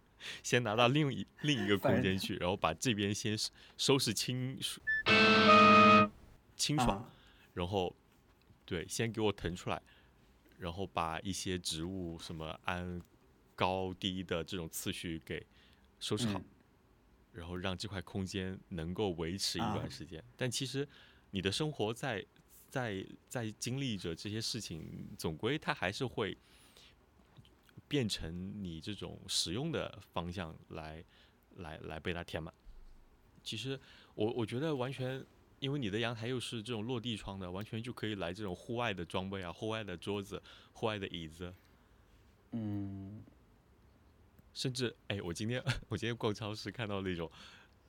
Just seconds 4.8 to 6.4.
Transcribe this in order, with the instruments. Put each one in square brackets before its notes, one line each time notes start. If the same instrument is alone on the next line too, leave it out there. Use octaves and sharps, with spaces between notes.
[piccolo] A6
[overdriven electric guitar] G#2 A3 [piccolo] E7
[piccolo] D#5